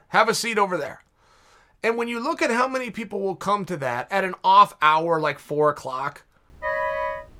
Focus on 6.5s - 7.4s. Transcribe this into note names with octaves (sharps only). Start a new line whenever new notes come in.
C#5 D#5 B5